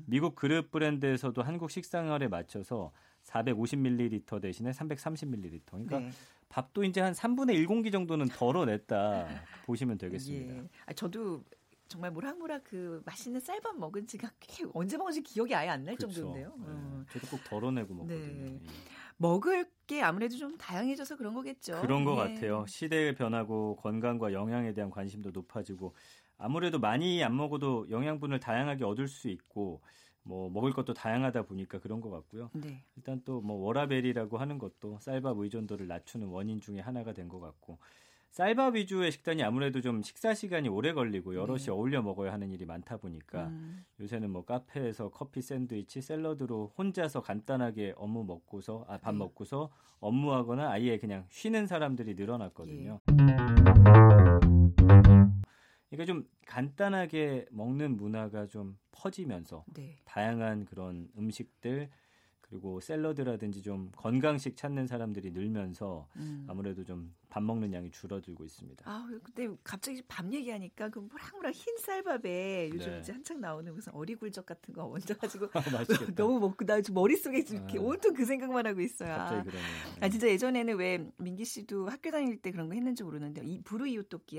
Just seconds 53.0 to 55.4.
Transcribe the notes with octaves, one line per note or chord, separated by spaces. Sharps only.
D3
C#3
C3
B2
A#2
F2
F#2
G2
G#2
A2
G#2
F#2
F2
F2
F#2
G2
G2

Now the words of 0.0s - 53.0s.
미국 그릇 브랜드에서도 한국 식생활에 맞춰서 450ml 대신에 330ml. 그러니까 네. 밥도 이제 한 3분의 1 공기 정도는 덜어냈다 보시면 되겠습니다. 예. 아, 저도 정말 모락모락 그 맛있는 쌀밥 먹은 지가 꽤 언제 먹은지 기억이 아예 안 날. 정도인데요. 네. 어. 저도 꼭 덜어내고 먹거든요. 네. 예. 먹을 게 아무래도 좀 다양해져서 그런 거겠죠. 그런 것 예. 같아요. 시대의 변하고 건강과 영양에 대한 관심도 높아지고 아무래도 많이 안 먹어도 영양분을 다양하게 얻을 수 있고 뭐 먹을 것도 다양하다 보니까 그런 것 같고요. 네. 일단 또 뭐 워라벨이라고 하는 것도 쌀밥 의존도를 낮추는 원인 중에 하나가 된 것 같고 쌀밥 위주의 식단이 아무래도 좀 식사 시간이 오래 걸리고 여럿이 네. 어울려 먹어야 하는 일이 많다 보니까 음, 요새는 뭐 카페에서 커피 샌드위치 샐러드로 혼자서 간단하게 업무 먹고서 아 밥 네. 먹고서 업무하거나 아예 그냥 쉬는 사람들이 늘어났거든요.